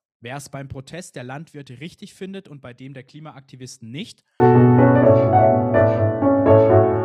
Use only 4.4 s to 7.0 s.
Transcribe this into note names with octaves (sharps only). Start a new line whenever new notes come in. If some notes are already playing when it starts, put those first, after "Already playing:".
Already playing: B2 F#4 A4
B2 G#4
C#4 G#4 B4
D5
A2 A4 C#5
A2
F#5
C#5 E5
B3
A2 B4 D5
A2
C#4
A2 A4 C#5
A2 F#4